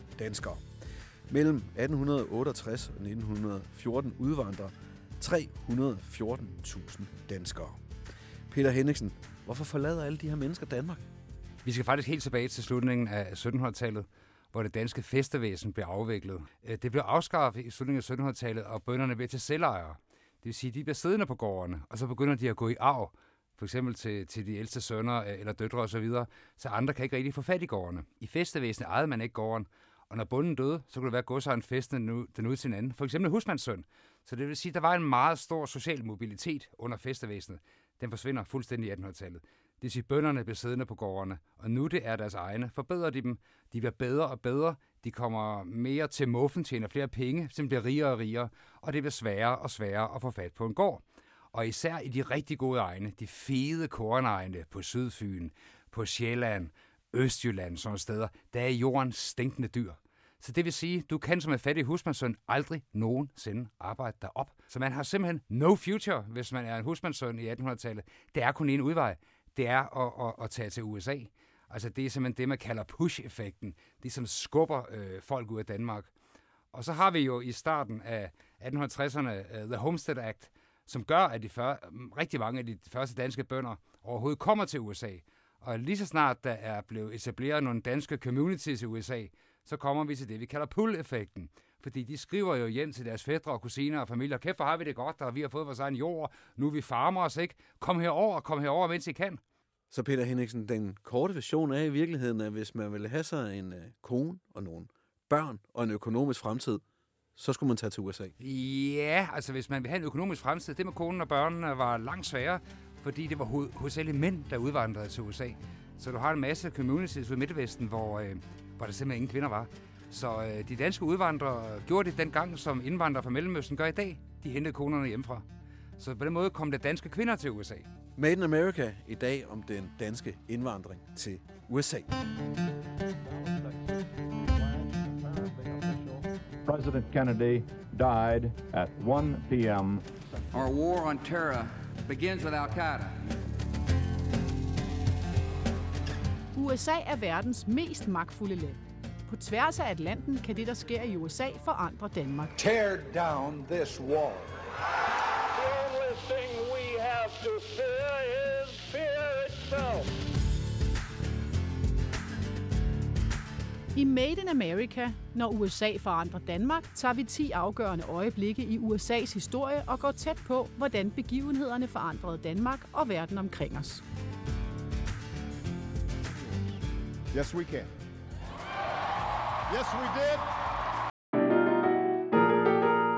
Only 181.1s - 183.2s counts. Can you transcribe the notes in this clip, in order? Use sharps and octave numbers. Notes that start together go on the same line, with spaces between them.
B2 G3 D4 E4
D#4 F4
D#4 F4
E4 F#4
A#2 F3 G#4 A#4
G#4 A#4
G4 A4
G#4 A#4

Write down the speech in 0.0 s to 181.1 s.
danskere. Mellem 1868 og 1914 udvandrer 314.000 danskere. Peter Henningsen, hvorfor forlader alle de her mennesker Danmark? Vi skal faktisk helt tilbage til slutningen af 1700-tallet, hvor det danske festevæsen blev afviklet. Øh, det blev afskaffet i slutningen af 1700-tallet, og bønderne blev til selvejere. Det vil sige, at de bliver siddende på gårdene, og så begynder de at gå i arv, for eksempel til, til de ældste sønner øh, eller døtre osv., så, videre, så andre kan ikke rigtig få fat i gårdene. I festevæsenet ejede man ikke gården, og når bunden døde, så kunne det være, at godsejeren festede den den ud til en anden. For eksempel husmandssøn. Så det vil sige, at der var en meget stor social mobilitet under festevæsenet. Den forsvinder fuldstændig i 1800-tallet. Det vil sige, at bønderne blev siddende på gårdene, og nu det er deres egne. Forbedrer de dem, de bliver bedre og bedre, de kommer mere til muffen, tjener flere penge, så bliver rigere og rigere, og det bliver sværere og sværere at få fat på en gård. Og især i de rigtig gode egne, de fede kornegne på Sydfyn, på Sjælland, Østjylland, sådan steder, der er jorden stinkende dyr. Så det vil sige, du kan som en fattig husmandssøn aldrig nogensinde arbejde dig op. Så man har simpelthen no future, hvis man er en husmandssøn i 1800-tallet. Det er kun en udvej. Det er at, at, at tage til USA. Altså det er simpelthen det, man kalder push-effekten. Det som skubber øh, folk ud af Danmark. Og så har vi jo i starten af 1860'erne uh, øh, The Homestead Act, som gør, at de før, mm, rigtig mange af de første danske bønder overhovedet kommer til USA. Og lige så snart der er blevet etableret nogle danske communities i USA, så kommer vi til det, vi kalder pull-effekten. Fordi de skriver jo hjem til deres fædre og kusiner og familier, kæft, hvor har vi det godt, og vi har fået vores egen jord, nu er vi farmer os, ikke? Kom herover, kom herover, mens I kan. Så Peter Henriksen, den korte version er i virkeligheden, at hvis man vil have sig en øh, kone og nogle børn og en økonomisk fremtid, så skulle man tage til USA. Ja, altså hvis man vil have en økonomisk fremtid, det med konen og børnene var langt sværere, fordi det var hovedsageligt mænd, der udvandrede til USA. Så du har en masse communities i Midtvesten, hvor, øh, hvor der simpelthen ingen kvinder var. Så øh, de danske udvandrere gjorde det dengang, som indvandrere fra Mellemøsten gør i dag. De hentede konerne hjemmefra. Så på den måde kom der danske kvinder til USA. Made in America i dag om den danske indvandring til USA. President Kennedy died at 1 p.m. Our war on terror begins with Al Qaeda. USA er verdens mest magtfulde land. På tværs af Atlanten kan det, der sker i USA, forandre Danmark. Tear down this wall. The only thing we have to fear is fear itself. I Made in America, når USA forandrer Danmark, tager vi 10 afgørende øjeblikke i USA's historie og går tæt på, hvordan begivenhederne forandrede Danmark og verden omkring os. Yes, we can. Yes, we did.